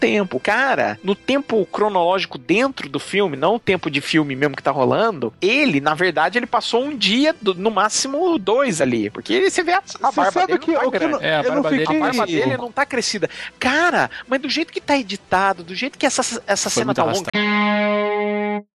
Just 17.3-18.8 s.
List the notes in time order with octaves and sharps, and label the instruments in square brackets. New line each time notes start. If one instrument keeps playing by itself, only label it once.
[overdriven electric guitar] G#3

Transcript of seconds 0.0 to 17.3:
tempo. Cara, no tempo cronológico dentro do filme, não o tempo de filme mesmo que tá rolando, ele, na verdade, ele passou um dia, do, no máximo dois ali. Porque você vê a, a barba sabe que, não tá eu, é, a, barba dele, a barba dele não tá crescida. Cara, mas do jeito que tá editado, do jeito que essa, essa cena tá longa,